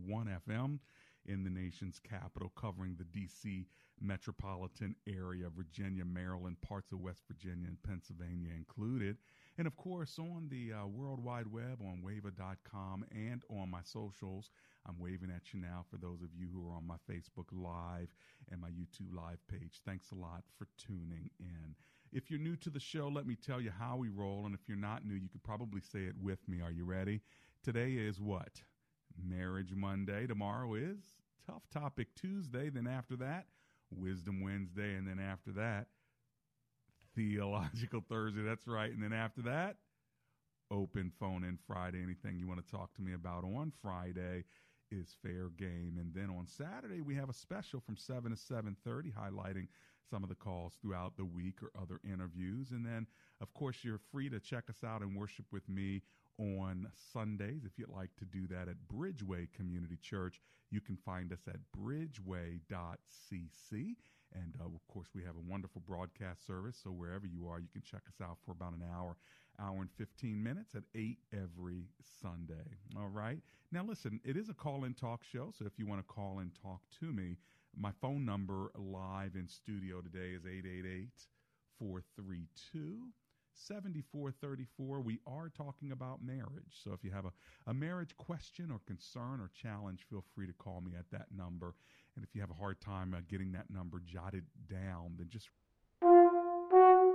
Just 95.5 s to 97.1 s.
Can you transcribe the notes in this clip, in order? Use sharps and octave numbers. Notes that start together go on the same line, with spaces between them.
F4
F#4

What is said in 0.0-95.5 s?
FM in the nation's capital, covering the D.C. metropolitan area, Virginia, Maryland, parts of West Virginia, and Pennsylvania included. And of course, on the uh, World Wide Web, on wava.com, and on my socials. I'm waving at you now for those of you who are on my Facebook Live and my YouTube Live page. Thanks a lot for tuning in. If you're new to the show, let me tell you how we roll. And if you're not new, you could probably say it with me. Are you ready? Today is what? Marriage Monday. Tomorrow is Tough Topic Tuesday. Then after that, Wisdom Wednesday. And then after that, Theological Thursday. That's right. And then after that, Open Phone in Friday. Anything you want to talk to me about on Friday is fair game. And then on Saturday, we have a special from 7 to 7.30 highlighting some of the calls throughout the week or other interviews. And then, of course, you're free to check us out and worship with me on Sundays. If you'd like to do that at Bridgeway Community Church, you can find us at bridgeway.cc. And uh, of course, we have a wonderful broadcast service. So wherever you are, you can check us out for about an hour, hour and 15 minutes at 8 every Sunday. All right. Now, listen, it is a call in talk show. So if you want to call and talk to me, my phone number live in studio today is 888 432 7434. We are talking about marriage. So if you have a, a marriage question or concern or challenge, feel free to call me at that number. And if you have a hard time uh, getting that number jotted down, then just